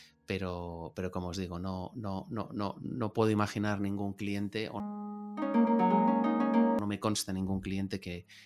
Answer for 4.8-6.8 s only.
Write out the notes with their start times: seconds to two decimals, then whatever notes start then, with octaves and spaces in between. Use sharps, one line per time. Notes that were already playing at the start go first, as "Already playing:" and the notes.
Already playing: G#3
5.37 C#4 D#4
5.54 A#3
5.67 A#3
5.79 F#3
5.90 G#3
6.07 C#4
6.24 D#4
6.40 C#4
6.53 A#3